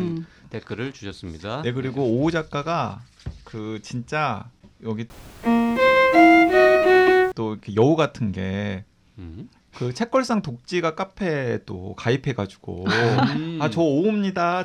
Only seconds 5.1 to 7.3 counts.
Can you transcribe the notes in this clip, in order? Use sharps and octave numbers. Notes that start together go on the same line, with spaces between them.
A#3
C5
E4 F5
F#4 D#5
F#4